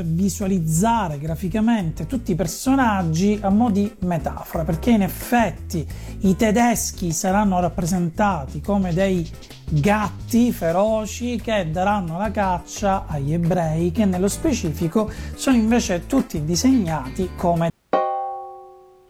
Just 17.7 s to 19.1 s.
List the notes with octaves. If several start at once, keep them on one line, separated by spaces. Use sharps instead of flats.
F#4 C5 D#5 G5